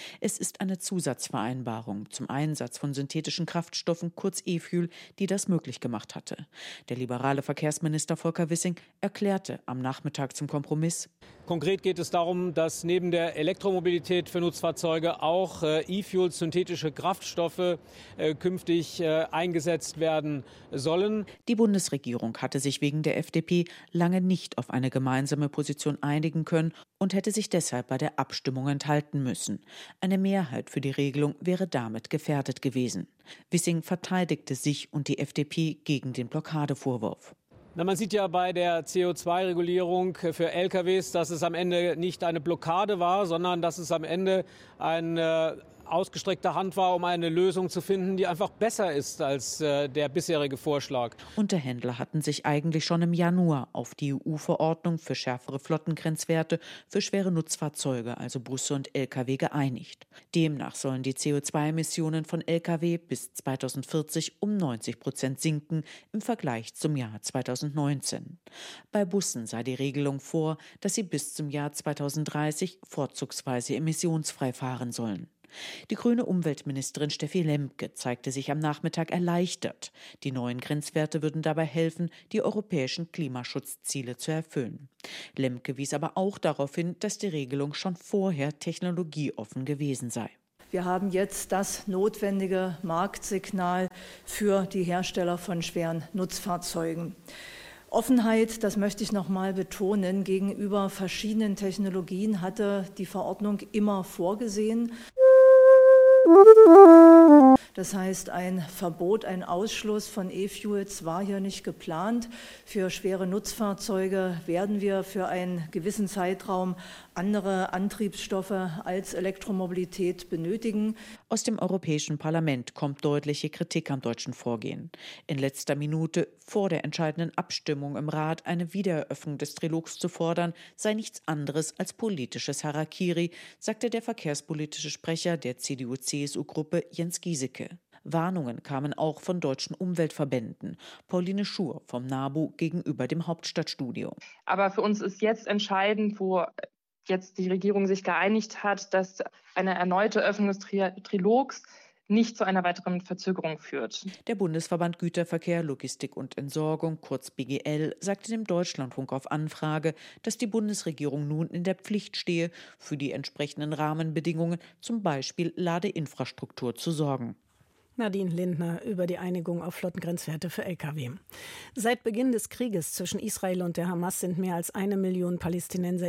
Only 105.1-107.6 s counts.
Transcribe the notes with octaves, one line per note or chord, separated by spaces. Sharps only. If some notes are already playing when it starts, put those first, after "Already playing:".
C5
E4
G4
A4
A4
E4
G4
E4
D4
C4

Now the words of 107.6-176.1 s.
Das heißt, ein Verbot, ein Ausschluss von E-Fuels war hier nicht geplant. Für schwere Nutzfahrzeuge werden wir für einen gewissen Zeitraum andere Antriebsstoffe als Elektromobilität benötigen. Aus dem Europäischen Parlament kommt deutliche Kritik am deutschen Vorgehen. In letzter Minute vor der entscheidenden Abstimmung im Rat eine Wiedereröffnung des Trilogs zu fordern, sei nichts anderes als politisches Harakiri, sagte der verkehrspolitische Sprecher der CDU-CSU-Gruppe Jens Giesecke. Warnungen kamen auch von deutschen Umweltverbänden. Pauline Schur vom NABU gegenüber dem Hauptstadtstudio. Aber für uns ist jetzt entscheidend, wo jetzt die Regierung sich geeinigt hat, dass eine erneute Öffnung des Trilogs nicht zu einer weiteren Verzögerung führt. Der Bundesverband Güterverkehr, Logistik und Entsorgung, kurz BGL, sagte dem Deutschlandfunk auf Anfrage, dass die Bundesregierung nun in der Pflicht stehe, für die entsprechenden Rahmenbedingungen, zum Beispiel Ladeinfrastruktur, zu sorgen. Nadine Lindner über die Einigung auf Flottengrenzwerte für Lkw. Seit Beginn des Krieges zwischen Israel und der Hamas sind mehr als eine Million Palästinenser